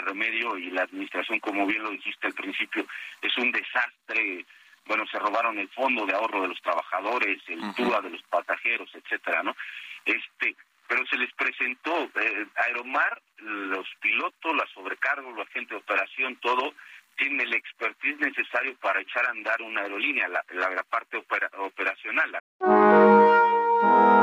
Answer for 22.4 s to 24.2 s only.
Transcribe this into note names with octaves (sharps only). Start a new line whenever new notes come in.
G#3 D#4 F#4
A#4
A#4
G#3 B3 E4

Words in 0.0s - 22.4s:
remedio y la administración, como bien lo dijiste al principio, es un desastre. Bueno, se robaron el fondo de ahorro de los trabajadores, el uh de los pasajeros, etcétera, ¿no? Este, pero se les presentó eh, Aeromar, los pilotos, la sobrecargo, la gente de operación, todo tiene el expertise necesario para echar a andar una aerolínea, la, la, parte operacional, la